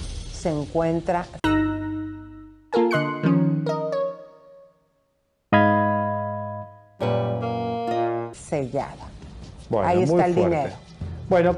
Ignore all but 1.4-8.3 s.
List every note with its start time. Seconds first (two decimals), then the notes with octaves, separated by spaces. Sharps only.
1.44 G1 D#4 A#5 E6 F#6 A#6
2.73 A#3 F4 A4 A#4 G#5
2.91 D3 D#5 C6 F#6 C#7
3.23 D#3 F3 C#4
3.66 A#4 D#5
3.92 C#5
5.52 G#2 D#5 F5 B5 G#6
7.00 F#2 A#2 G3 B4
7.42 A#3
7.87 A#2 F4 D#5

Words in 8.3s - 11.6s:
sellada. Bueno, Ahí está el fuerte. dinero. Bueno,